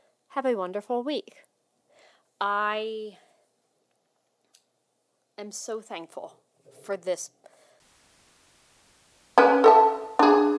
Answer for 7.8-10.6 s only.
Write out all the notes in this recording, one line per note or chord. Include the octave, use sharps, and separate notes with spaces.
C#4 B4
A4 E5 A5
D4 G#4